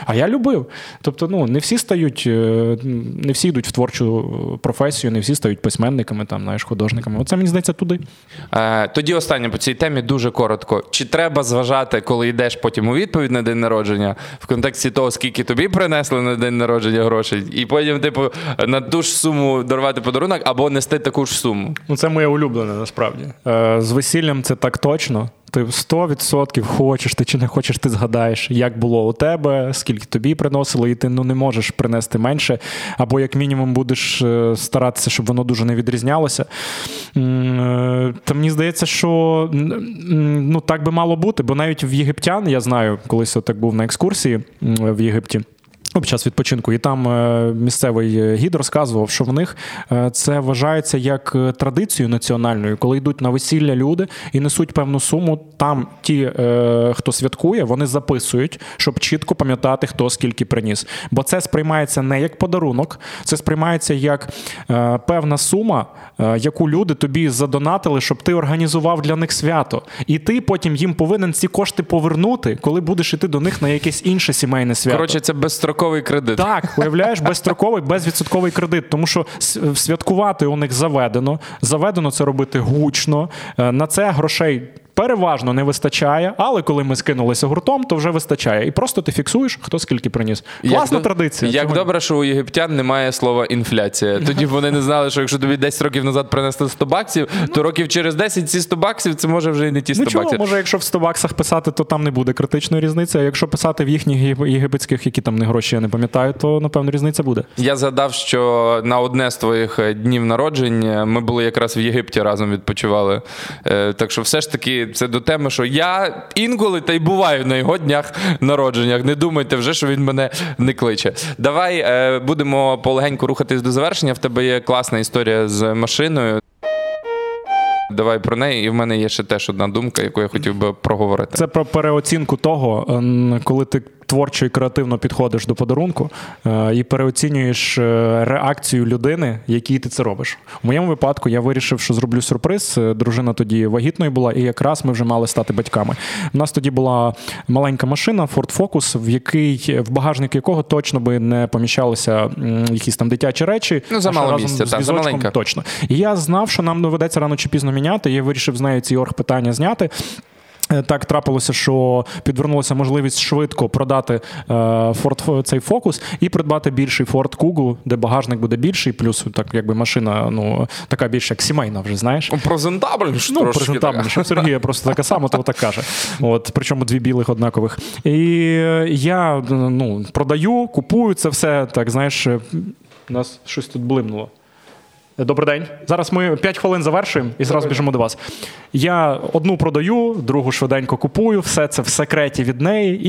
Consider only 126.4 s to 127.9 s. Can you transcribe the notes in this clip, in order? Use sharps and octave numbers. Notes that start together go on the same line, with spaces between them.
D#5
A#4
G5